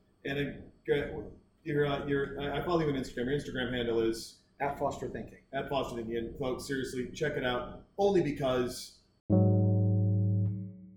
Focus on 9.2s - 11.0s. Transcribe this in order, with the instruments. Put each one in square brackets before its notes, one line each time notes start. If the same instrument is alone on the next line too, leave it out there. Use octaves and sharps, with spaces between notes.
[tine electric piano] G#2 F#3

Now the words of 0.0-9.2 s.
And uh, your, uh, your, I I follow you on Instagram. Your Instagram handle is At Foster Thinking. at Foster Thinking. And folks, seriously, check it out. Only because